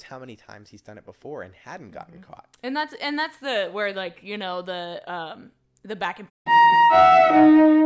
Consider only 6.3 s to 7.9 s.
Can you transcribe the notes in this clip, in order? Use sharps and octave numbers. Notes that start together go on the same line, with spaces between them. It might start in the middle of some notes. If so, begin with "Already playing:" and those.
A#5
E5 F#5
D#4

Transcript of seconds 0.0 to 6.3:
how many times he's done it before and hadn't gotten Mm-hmm. caught and that's and that's the where like you know the um the back and